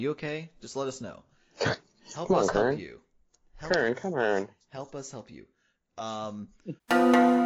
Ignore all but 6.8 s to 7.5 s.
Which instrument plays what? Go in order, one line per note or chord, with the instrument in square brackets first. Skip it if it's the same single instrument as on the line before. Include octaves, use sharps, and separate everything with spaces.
[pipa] F3 [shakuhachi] B3
[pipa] F3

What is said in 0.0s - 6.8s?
You okay? Just let us know. Help Come on, us help Karn. you. Help, Karn, come on. help us help you. Um,